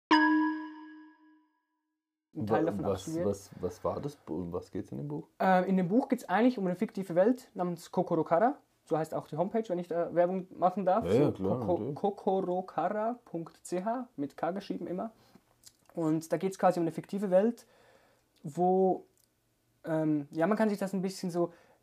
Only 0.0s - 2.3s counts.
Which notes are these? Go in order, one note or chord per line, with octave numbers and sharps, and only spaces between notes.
D#4 B5 G#6